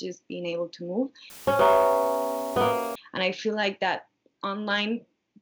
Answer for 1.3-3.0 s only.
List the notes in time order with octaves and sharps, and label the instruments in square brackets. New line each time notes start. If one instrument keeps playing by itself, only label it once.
[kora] C#4
[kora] B3 [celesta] G4 C#5 E5 A#5 C#6
[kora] A#3 B3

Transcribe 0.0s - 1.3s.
just being able to move.